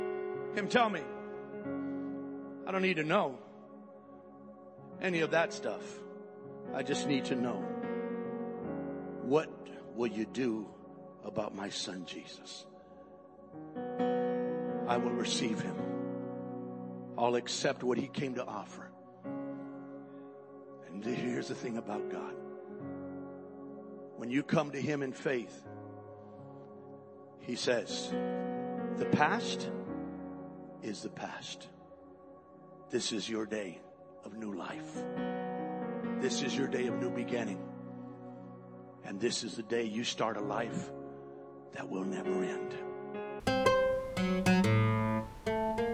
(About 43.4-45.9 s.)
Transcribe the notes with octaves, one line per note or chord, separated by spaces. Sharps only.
C4
C5
F#3
F#3
A2
A3
A#3